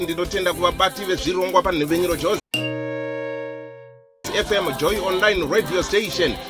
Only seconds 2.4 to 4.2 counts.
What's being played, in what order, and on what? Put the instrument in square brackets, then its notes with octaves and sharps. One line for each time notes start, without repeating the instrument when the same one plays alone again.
[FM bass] B2 [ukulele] D#4 [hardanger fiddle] A#4 C#5 [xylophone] F7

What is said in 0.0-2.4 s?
ndinotenda kuvabati vezvirongwa panhevenyuro jos